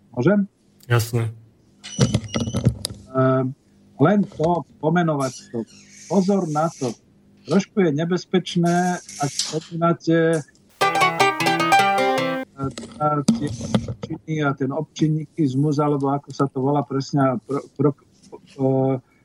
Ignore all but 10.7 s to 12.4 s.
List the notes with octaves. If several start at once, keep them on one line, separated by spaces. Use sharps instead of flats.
E3 G4 G5
G5
E3 F#4 F#5
D#4 G4 G5
E3
G4 G5
D#4
G4 G5
G3
C4
E3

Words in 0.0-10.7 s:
Môžem? Jasné. Ehm, len to, pomenovať to. Pozor na to. Trošku je nebezpečné, ak spomínate